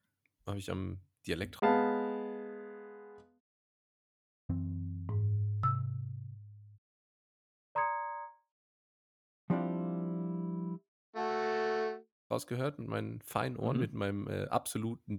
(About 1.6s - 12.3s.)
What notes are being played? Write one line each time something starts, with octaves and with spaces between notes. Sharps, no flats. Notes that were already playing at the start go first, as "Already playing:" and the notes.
G#3 B3 F5 A5
F#2 E3 C4
G#2
C3 E6
D5 A#5 C6 D#6 G#6 C#7
F3 G3 C4 D4 E4 F4
A3 F#4 A4